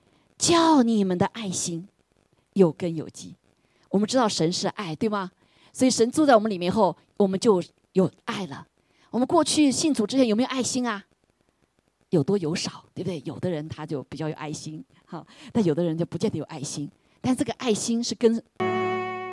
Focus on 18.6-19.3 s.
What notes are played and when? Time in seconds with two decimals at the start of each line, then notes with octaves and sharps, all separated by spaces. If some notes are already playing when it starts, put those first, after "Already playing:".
Already playing: A2 F#3 F#4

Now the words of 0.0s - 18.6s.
叫你们的爱心有根有基。我们知道神是爱，对吗？所以神住在我们里面后，我们就有爱了。我们过去信主之前有没有爱心啊？有多有少，对不对？有的人他就比较有爱心，好，但有的人就不见得有爱心。但这个爱心是跟